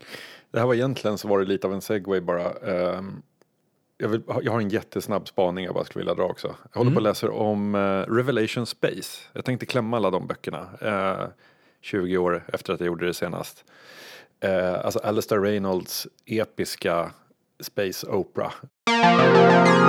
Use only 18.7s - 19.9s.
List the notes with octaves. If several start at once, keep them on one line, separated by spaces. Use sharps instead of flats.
A#3
F3
C3
F3
F3
G#4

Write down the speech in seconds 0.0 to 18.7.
Det här var egentligen så var det lite av en segway bara. Um, jag, vill, jag, har en jättesnabb spaning jag bara skulle vilja dra också. Jag håller mm. på att läsa om uh, Revelation Space. Jag tänkte klämma alla de böckerna. Uh, 20 år efter att jag gjorde det senast. Eh, alltså Alistair Reynolds episka Space Opera